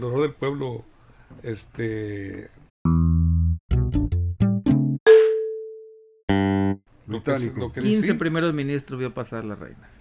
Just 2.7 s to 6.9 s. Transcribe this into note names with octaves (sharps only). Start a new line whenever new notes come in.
E2
C2 B2
E1 A1 D4
F2
A2 G3
C#3 A3 C4 D4
A4
G2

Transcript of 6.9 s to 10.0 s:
británico. 15 primeros ministros vio pasar la reina.